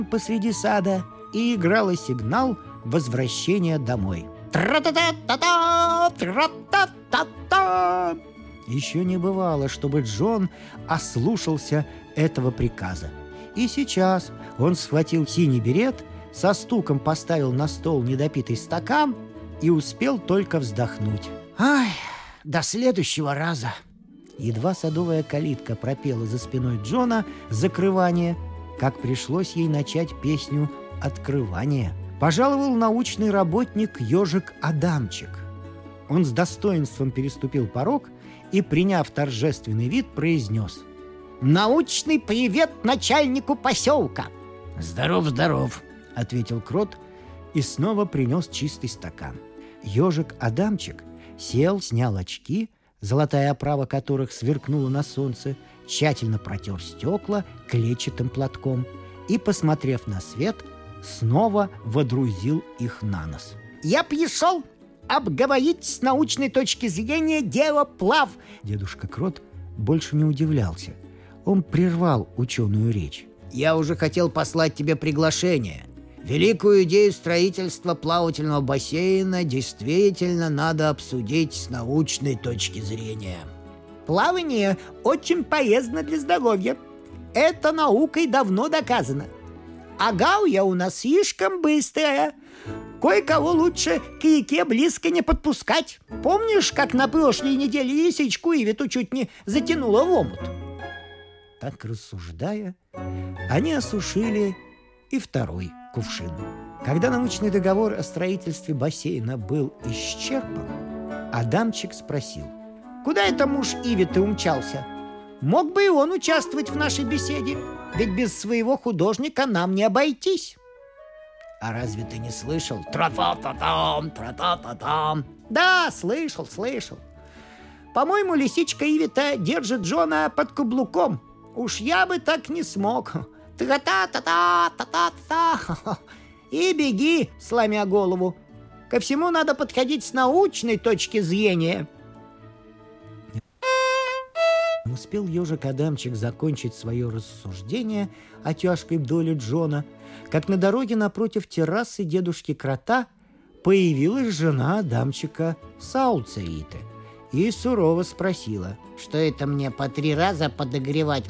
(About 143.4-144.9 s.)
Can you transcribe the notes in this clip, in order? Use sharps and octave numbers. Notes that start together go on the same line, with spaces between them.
C5
E5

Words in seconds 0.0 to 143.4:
посреди сада и играла сигнал возвращения домой. Тра-та-та-та-та! Тра-та-та-та! Еще не бывало, чтобы Джон ослушался этого приказа. И сейчас он схватил синий берет, со стуком поставил на стол недопитый стакан и успел только вздохнуть. Ай, до следующего раза. Едва садовая калитка пропела за спиной Джона закрывание, как пришлось ей начать песню «Открывание». Пожаловал научный работник ежик Адамчик. Он с достоинством переступил порог и, приняв торжественный вид, произнес «Научный привет начальнику поселка!» «Здоров, здоров!»— ответил Крот и снова принес чистый стакан. Ежик Адамчик сел, снял очки, золотая оправа которых сверкнула на солнце, тщательно протер стекла клетчатым платком и, посмотрев на свет, снова водрузил их на нос. «Я пришел обговорить с научной точки зрения дело плав!» Дедушка Крот больше не удивлялся. Он прервал ученую речь. «Я уже хотел послать тебе приглашение. Великую идею строительства плавательного бассейна действительно надо обсудить с научной точки зрения. Плавание очень полезно для здоровья. Это наукой давно доказано. А гауя у нас слишком быстрая. Кое-кого лучше к реке близко не подпускать. Помнишь, как на прошлой неделе лисичку Ивиту чуть не затянуло в омут? Так рассуждая, они осушили и второй кувшин. Когда научный договор о строительстве бассейна был исчерпан, Адамчик спросил. «Куда это муж Ивиты умчался? Мог бы и он участвовать в нашей беседе, ведь без своего художника нам не обойтись». «А разве ты не слышал? Тра-та-та-там, тра-та-та-там!» «Да, слышал, слышал. По-моему, лисичка Ивита держит Джона под каблуком. Уж я бы так не смог та та та та та та та И беги, сломя голову. Ко всему надо подходить с научной точки зрения. Не